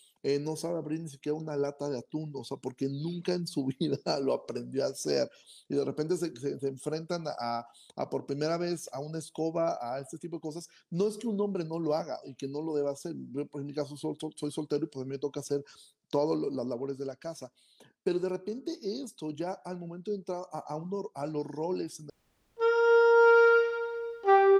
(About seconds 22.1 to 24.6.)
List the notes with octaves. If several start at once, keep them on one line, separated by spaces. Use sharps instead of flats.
A#4
G4